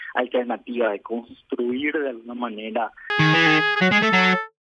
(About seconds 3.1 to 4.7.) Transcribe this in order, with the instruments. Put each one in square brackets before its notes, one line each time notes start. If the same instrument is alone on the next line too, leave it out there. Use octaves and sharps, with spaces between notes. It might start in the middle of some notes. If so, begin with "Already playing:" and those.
Already playing: [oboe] G#4
[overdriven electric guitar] D#3
E3
D#3
[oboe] G#4
[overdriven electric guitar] F#3 [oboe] F#4
[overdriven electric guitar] G#3 [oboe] G#4
[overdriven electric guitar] A3 [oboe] A4
[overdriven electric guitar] F#3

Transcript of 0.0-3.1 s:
alternativas, de construir de alguna manera